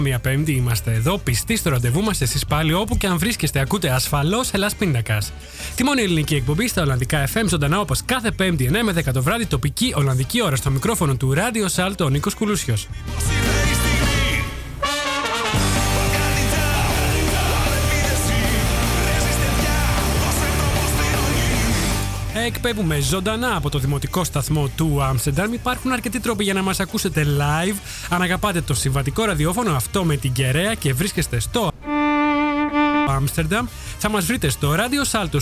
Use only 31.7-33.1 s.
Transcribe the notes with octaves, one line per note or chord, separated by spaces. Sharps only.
D4
D4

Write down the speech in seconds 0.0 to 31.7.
μία Πέμπτη είμαστε εδώ, πιστοί στο ραντεβού μας. Εσείς πάλι όπου και αν βρίσκεστε, ακούτε ασφαλώς Ελλάς Πίντακας. Τη μόνη ελληνική εκπομπή στα Ολλανδικά FM, ζωντανά όπως κάθε Πέμπτη 9 με 10 το βράδυ, τοπική Ολλανδική ώρα στο μικρόφωνο του Ράδιο Σάλτο ο Νίκος Κουλούσιος. Εκπέμπουμε ζωντανά από το δημοτικό σταθμό του Άμστερνταμ. Υπάρχουν αρκετοί τρόποι για να μας ακούσετε live. Αν αγαπάτε το συμβατικό ραδιόφωνο αυτό με την κεραία και βρίσκεστε στο